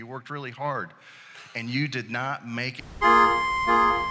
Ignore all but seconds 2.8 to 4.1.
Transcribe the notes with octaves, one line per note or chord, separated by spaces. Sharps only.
A#3 F4 G#4 C6
A#3 F4 G#4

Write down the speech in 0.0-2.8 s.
you worked really hard and you did not make